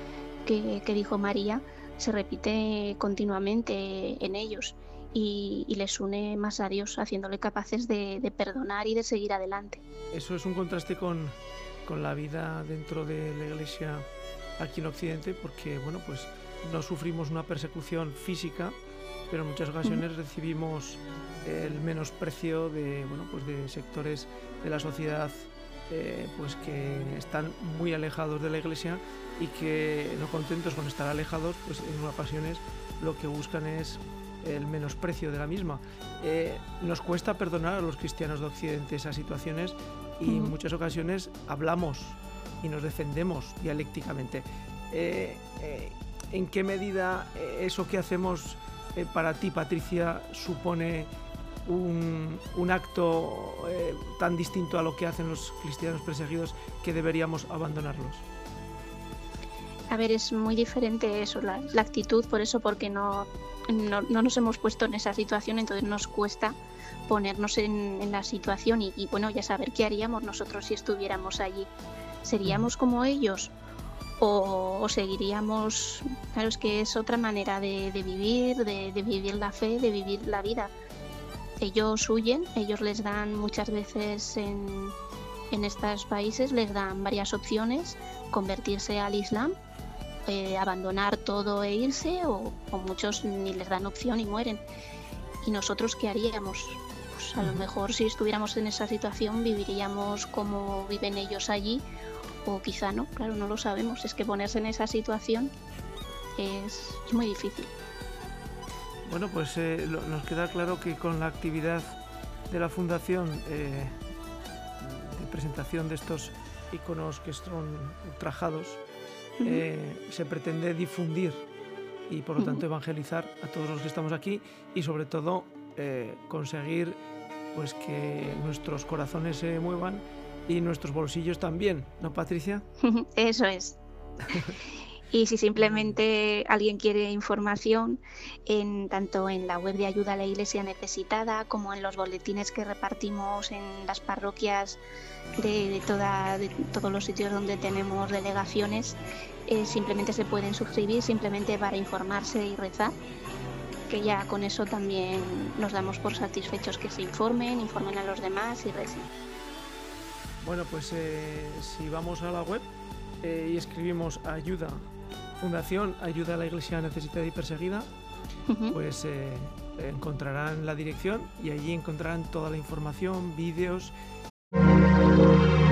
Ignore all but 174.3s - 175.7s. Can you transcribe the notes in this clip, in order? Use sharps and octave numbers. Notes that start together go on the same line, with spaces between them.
D#2 D#3 F#3 A#4 C5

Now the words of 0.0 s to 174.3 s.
que, dijo María se repite continuamente en ellos y, les une más a Dios, haciéndole capaces de, perdonar y de seguir adelante. Eso es un contraste con, con la vida dentro de la iglesia aquí en Occidente, porque bueno, pues no sufrimos una persecución física, pero en muchas ocasiones recibimos el menosprecio de, bueno, pues de sectores de la sociedad eh, pues que están muy alejados de la iglesia y que no contentos con estar alejados, pues en ocasiones lo que buscan es el menosprecio de la misma. Eh, nos cuesta perdonar a los cristianos de Occidente esas situaciones y en muchas ocasiones hablamos y nos defendemos dialécticamente. Eh, ¿En qué medida eso que hacemos para ti, Patricia, supone un, acto eh, tan distinto a lo que hacen los cristianos perseguidos que deberíamos abandonarlos? A ver, es muy diferente eso, la, actitud, por eso, porque no, no, nos hemos puesto en esa situación, entonces nos cuesta ponernos en, la situación y, bueno, ya saber qué haríamos nosotros si estuviéramos allí. ¿Seríamos como ellos? O, seguiríamos, claro, es que es otra manera de, vivir, de, vivir la fe, de vivir la vida ellos huyen, ellos les dan muchas veces en, estos países, les dan varias opciones, convertirse al Islam, eh, abandonar todo e irse, o, muchos ni les dan opción y mueren. ¿Y nosotros qué haríamos? Pues a lo mejor si estuviéramos en esa situación viviríamos como viven ellos allí, o quizá no, claro, no lo sabemos. Es que ponerse en esa situación es muy difícil. Bueno, pues eh, nos queda claro que con la actividad de la Fundación eh, de presentación de estos iconos que son trajados, eh, se pretende difundir y por lo tanto evangelizar a todos los que estamos aquí y sobre todo conseguir pues que nuestros corazones se muevan y nuestros bolsillos también, ¿no, Patricia? Eso es. Y si simplemente alguien quiere información, en, tanto en la web de ayuda a la iglesia necesitada como en los boletines que repartimos en las parroquias de, toda, de todos los sitios donde tenemos delegaciones, eh, simplemente se pueden suscribir simplemente para informarse y rezar que ya con eso también nos damos por satisfechos que se informen, informen a los demás y recen. Bueno, pues eh, si vamos a la web eh, y escribimos ayuda, Fundación Ayuda a la Iglesia Necesitada y Perseguida, pues eh, encontrarán la dirección y allí encontrarán toda la información, vídeos,